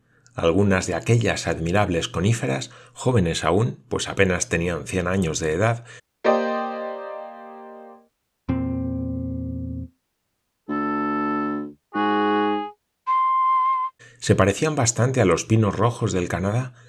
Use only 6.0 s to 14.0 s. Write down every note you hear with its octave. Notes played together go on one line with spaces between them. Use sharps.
A#3 G4 C5 D5 D#5 G5
E2 A#2 C4
D2 A4
G#2 F#4 G#4
C6